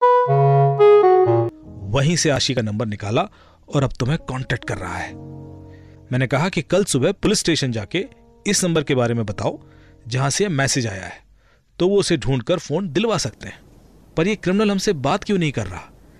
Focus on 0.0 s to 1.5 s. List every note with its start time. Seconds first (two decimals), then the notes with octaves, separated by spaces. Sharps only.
0.02 B4
0.29 C#3
0.80 G#4
1.03 F#4
1.26 A#2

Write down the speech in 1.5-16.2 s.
वहीं से आशी का नंबर निकाला और अब तुम्हें कांटेक्ट कर रहा है। मैंने कहा कि कल सुबह पुलिस स्टेशन जाके इस नंबर के बारे में बताओ, जहाँ से मैसेज आया है। तो वो उसे ढूंढकर फ़ोन दिलवा सकते हैं। पर ये क्रिमिनल हमसे बात क्यों नहीं कर रहा?